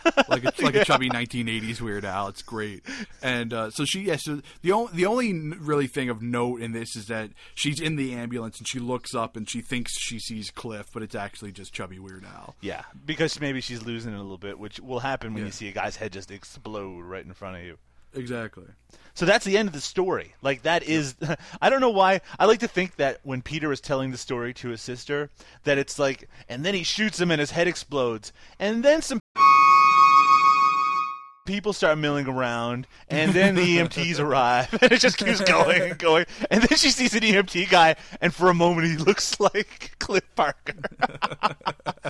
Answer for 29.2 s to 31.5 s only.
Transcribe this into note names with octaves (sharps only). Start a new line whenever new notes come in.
C#6 D#6